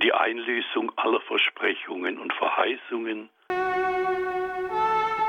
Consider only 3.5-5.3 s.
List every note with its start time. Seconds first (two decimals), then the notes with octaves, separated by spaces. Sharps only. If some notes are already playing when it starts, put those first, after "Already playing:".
Already playing: F#4
4.26 F#4
4.73 A4